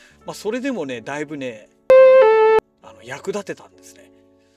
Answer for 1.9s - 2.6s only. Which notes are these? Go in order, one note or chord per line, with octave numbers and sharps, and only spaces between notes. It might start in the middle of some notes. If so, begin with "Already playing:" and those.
Already playing: C5
A4